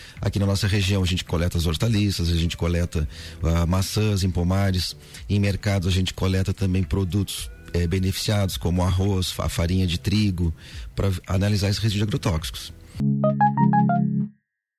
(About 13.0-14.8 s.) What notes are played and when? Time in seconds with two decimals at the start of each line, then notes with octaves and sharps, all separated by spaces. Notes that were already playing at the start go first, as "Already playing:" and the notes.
Already playing: C#3 G#3
13.24 D#5
13.41 G#5
13.57 C#3 F3 G#3 A#5
13.73 G#5
13.89 F5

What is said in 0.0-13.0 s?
Aqui na nossa região a gente coleta as hortaliças, a gente coleta uh, maçãs em pomares. Em mercados a gente coleta também produtos eh, beneficiados como arroz, a farinha de trigo, para analisar esses resíduos agrotóxicos